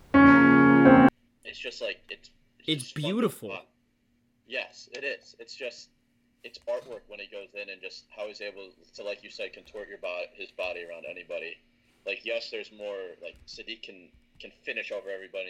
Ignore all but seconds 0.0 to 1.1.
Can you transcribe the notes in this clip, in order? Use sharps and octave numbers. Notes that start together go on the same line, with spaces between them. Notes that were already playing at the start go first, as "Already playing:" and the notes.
C#3 F3 A#3 C#4
C4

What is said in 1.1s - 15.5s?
It's just like it's. It's, it's beautiful. Yes, it is. It's just it's artwork when he goes in and just how he's able to, like you said, contort your body, his body around anybody like yes, there's more like Saddiq can can finish over everybody.